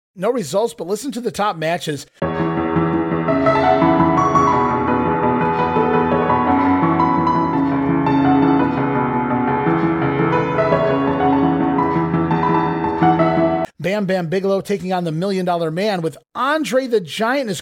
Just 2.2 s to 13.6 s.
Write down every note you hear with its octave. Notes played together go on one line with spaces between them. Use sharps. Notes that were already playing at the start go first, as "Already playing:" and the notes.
E2 C#5
E3
E2
E3
E3
E2
C#3 E5
C#2 E5
A5
C#3 F#5
E3 B5
E3 B5
C#2 C#6
E2 C#6
B2 B5
B2
B2 B4
E2
B2
E2 B4
E2 B4
E2 A4
E2 B4
E2 C#5
C#6
B2 B5
F#2 F#5
B5
F#2 A5
E3 C#6
F#2 B5
E3
B5
E3
C#3 A5
C#2
E3
C#3 A5
C#2 F#5
E3 A5
B2 B4
C#2
B2
B2
B2
C#2
E3
E3
C#2
E3 A4
C#2 B4
C#2 E5
E2 C#5
C#3 B4
E2 A5
C#3 F#5
A5
E3
E2
E3 B5
E3
E3
E2 A5
B5
E3
A5
E3
E2 A5
E3 F#5
E3 E5
E3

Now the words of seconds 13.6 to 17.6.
Bam Bam Bigelow taking on the Million Dollar Man with Andre the Giant in his